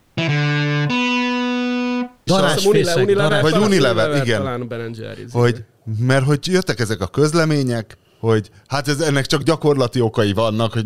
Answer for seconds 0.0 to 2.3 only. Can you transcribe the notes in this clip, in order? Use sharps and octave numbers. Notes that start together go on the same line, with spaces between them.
E3
D3
B3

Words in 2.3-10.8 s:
Darás Unilever, Unilever, vagy Unilever, igen. Talán hogy, mert hogy jöttek ezek a közlemények, hogy hát ez, ennek csak gyakorlati okai vannak, hogy